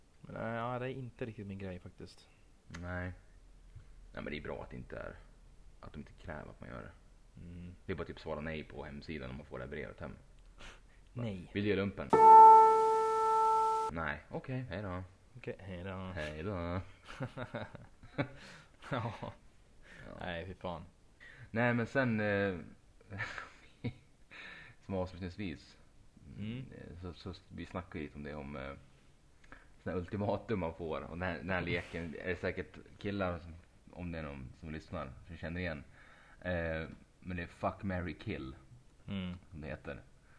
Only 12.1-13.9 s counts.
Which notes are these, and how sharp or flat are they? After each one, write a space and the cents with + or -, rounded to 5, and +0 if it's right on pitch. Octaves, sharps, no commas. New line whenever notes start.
A4 +10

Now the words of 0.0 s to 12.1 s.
Men nej, ja, det är inte riktigt min grej faktiskt. Nej. Nej men det är bra att det inte är att de inte kräver att man gör det. Mm. Det är bara typ svara nej på hemsidan om man får det här brevet hem. Nej. Vill du göra lumpen?